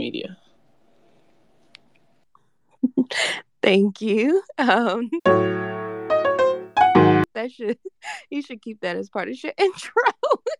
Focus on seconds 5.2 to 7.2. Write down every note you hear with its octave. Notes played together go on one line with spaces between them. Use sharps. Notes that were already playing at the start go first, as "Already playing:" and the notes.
A2 F#3 C#5
D#5
C#5
C5
G#5
F#5
G#2 D#3 F#3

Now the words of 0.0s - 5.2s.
media. Thank you. Um,